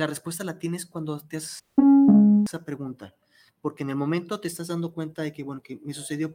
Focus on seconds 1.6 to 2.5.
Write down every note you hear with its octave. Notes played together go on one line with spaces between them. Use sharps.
C#4
G#3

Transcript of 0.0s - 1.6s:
la respuesta la tienes cuando te haces